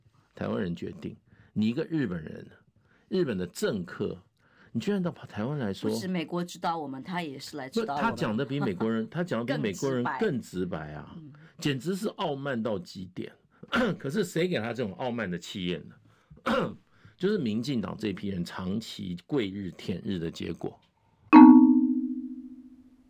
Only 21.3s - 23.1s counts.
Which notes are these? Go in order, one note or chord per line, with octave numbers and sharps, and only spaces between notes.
B3 C4 D#4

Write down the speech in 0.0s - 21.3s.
台湾人决定。你一个日本人，日本的政客，你居然到跑台湾来说，不是美国指导我们，他也是来指导我们。他讲的比美国人， 他讲的比美国人更直白啊，简直是傲慢到极点。可是谁给他这种傲慢的气焰呢？就是民进党这批人长期跪日舔日的结果，